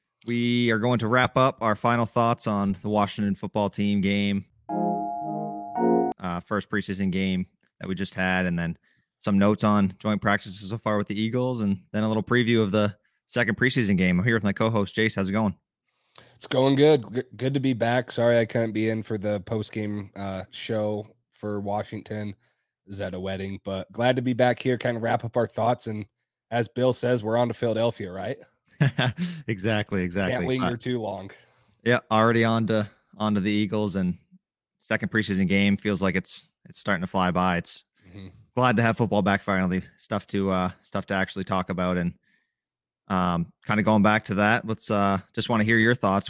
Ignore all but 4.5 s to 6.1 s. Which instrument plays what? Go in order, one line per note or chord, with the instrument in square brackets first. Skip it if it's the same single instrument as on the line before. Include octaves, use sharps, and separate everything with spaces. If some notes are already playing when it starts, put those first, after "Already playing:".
[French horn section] F3 G#3 D#4 G#4 [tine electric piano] F5 G#5
[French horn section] D#3 G#3 D#4
[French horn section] F3 A#3 C#4 F4 G#4 [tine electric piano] F#5 A#5